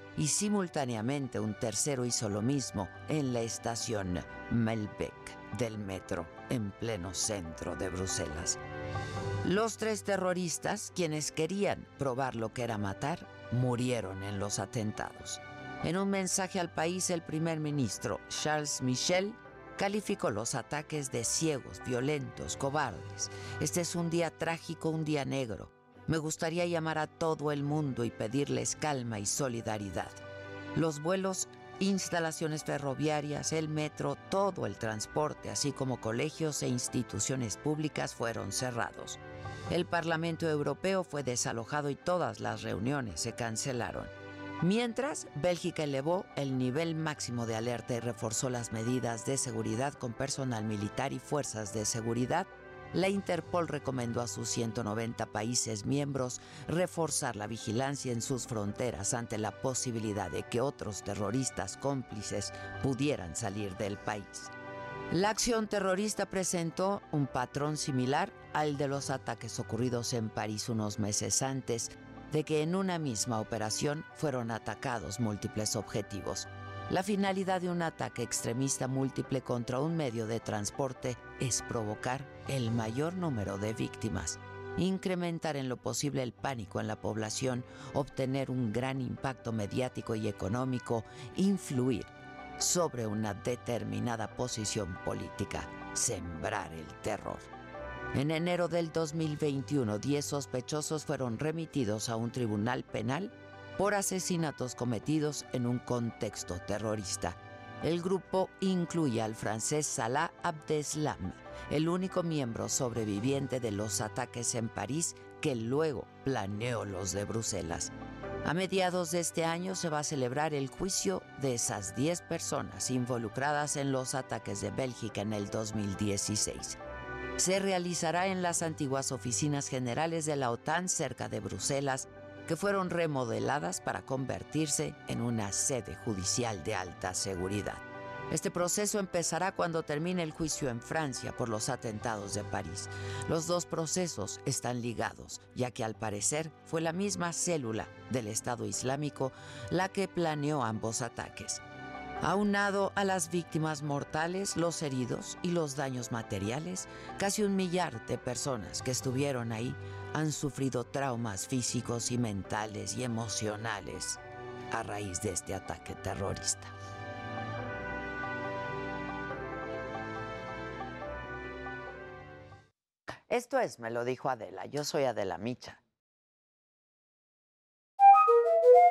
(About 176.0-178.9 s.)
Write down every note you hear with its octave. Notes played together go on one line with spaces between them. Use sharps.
G5
D#6
A#4
E5
B4
F5